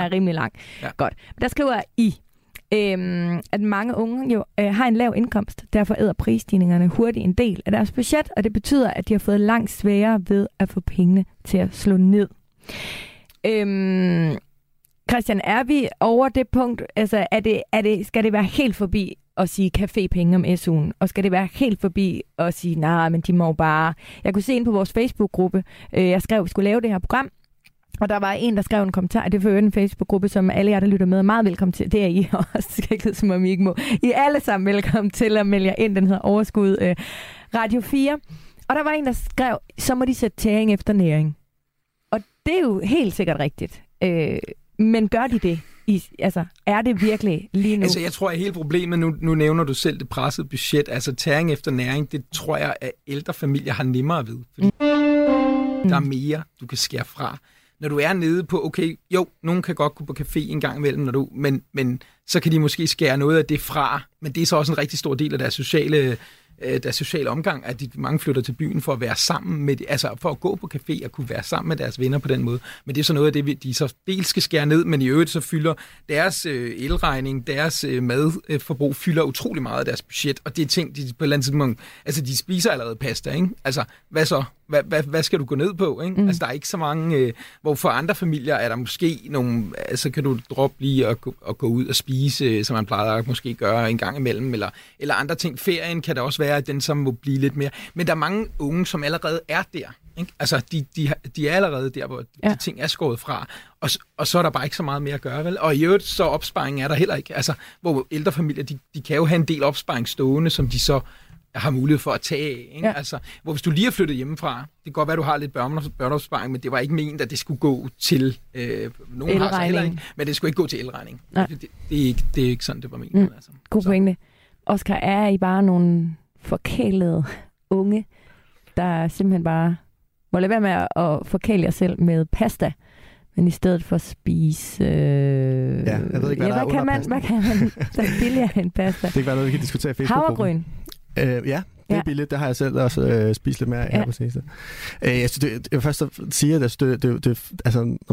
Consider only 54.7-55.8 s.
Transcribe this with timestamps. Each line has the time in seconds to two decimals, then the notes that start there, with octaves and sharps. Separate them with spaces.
54.81 D4
55.26 C4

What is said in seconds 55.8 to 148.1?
mm. der er mere, du kan skære fra. Når du er nede på, okay, jo, nogen kan godt gå på café en gang imellem, når du, men, men så kan de måske skære noget af det fra, men det er så også en rigtig stor del af deres sociale, øh, deres sociale omgang, at de mange flytter til byen for at være sammen med, de- altså for at gå på café og kunne være sammen med deres venner på den måde. Men det er så noget af det, vi- de så dels skal skære ned, men i øvrigt så fylder deres øh, elregning, deres øh, madforbrug fylder utrolig meget af deres budget, og det er ting, de på et eller andet tidspunkt, altså de spiser allerede pasta, ikke? Altså, hvad så? Hvad, hvad, hvad skal du gå ned på, ikke? Mm. Altså, der er ikke så mange, øh, hvor for andre familier er der måske nogle, altså kan du droppe lige gå- at gå ud og spise, øh, som man plejer at måske gøre en gang imellem, eller, eller andre ting. Ferien kan der også være, at den så må blive lidt mere. Men der er mange unge, som allerede er der. Ikke? Altså, de, de, de er allerede der, hvor Ja. de ting er skåret fra. Og, og så er der bare ikke så meget mere at gøre, vel? Og i øvrigt, så opsparing er der heller ikke. Altså, hvor ældre familier, de, de kan jo have en del opsparing stående, som de så har mulighed for at tage af. Ikke? Ja. Ja. Altså, hvor hvis du lige er flyttet hjemmefra, det kan godt være, at du har lidt børne- børneopsparing, men det var ikke ment, at det skulle gå til... Øh, nogen har så heller ikke, men det skulle ikke gå til elregning. Nej. Det, det, er ikke, det er ikke sådan, det var ment. Mm. Altså. God Så- pointe. Oscar, er I bare nogle forkælede unge, der simpelthen bare må lade være med at- forkæle jer selv med pasta, men i stedet for at spise... Øh... Ja, jeg ved ikke, hvad der er hvad kan under man, hvad kan man, der er billigere end pasta? Det kan være noget, vi kan diskutere i Facebook-gruppen. Havregryn. Øh, ja, det er billigt. Det har jeg selv også øh, spist lidt mere af Ja. seneste. Øh, jeg, synes, det, jeg vil først sige, at synes, det, det, det, altså, når